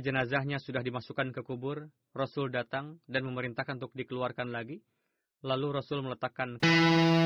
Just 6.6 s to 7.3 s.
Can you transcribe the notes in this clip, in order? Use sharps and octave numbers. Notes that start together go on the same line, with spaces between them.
E3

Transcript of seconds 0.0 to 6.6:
jenazahnya sudah dimasukkan ke kubur, Rasul datang dan memerintahkan untuk dikeluarkan lagi. Lalu Rasul meletakkan